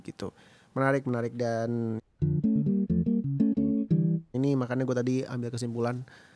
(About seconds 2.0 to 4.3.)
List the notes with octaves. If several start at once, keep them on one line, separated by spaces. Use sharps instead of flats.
F2 D3 F3
A3 C#4
D3
G3 A#3
E2 F3 A3
G3 A#3
C#3
A3 C#4
D2 A3 C#4
D3 E3 G3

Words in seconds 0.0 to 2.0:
gitu. Menarik menarik dan